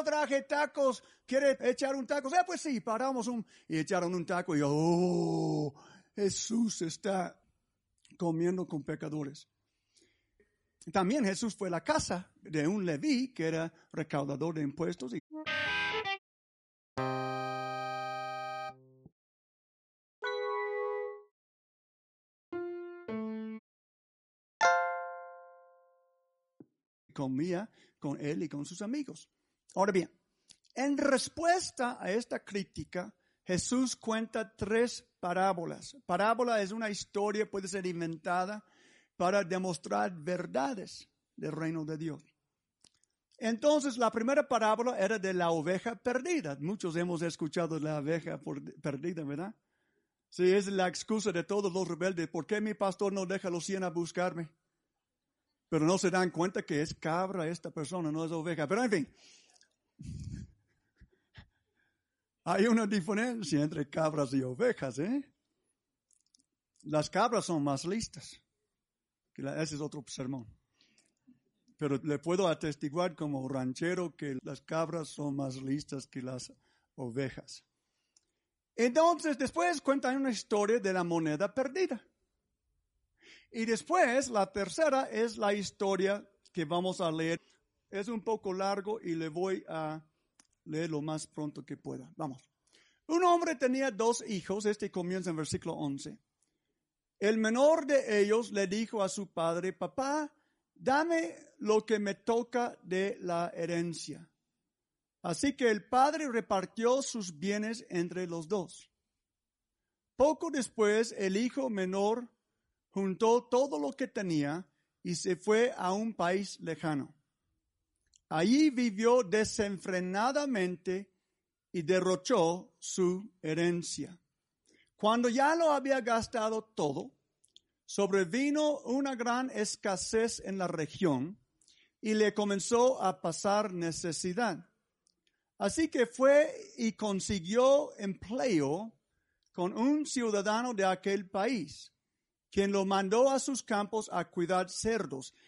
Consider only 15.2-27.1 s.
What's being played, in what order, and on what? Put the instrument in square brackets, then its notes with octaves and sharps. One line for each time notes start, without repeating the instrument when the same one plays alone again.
[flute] D#4
[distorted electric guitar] D4 D#5 [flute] G6
[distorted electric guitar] G#4 B4
[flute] A4
[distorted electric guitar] G4 [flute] G5
[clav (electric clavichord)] C3 [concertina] D#5 G5
[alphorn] G#4 [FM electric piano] B4 C#6 B6
[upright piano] F4
A3
[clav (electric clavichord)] C5 F5 A5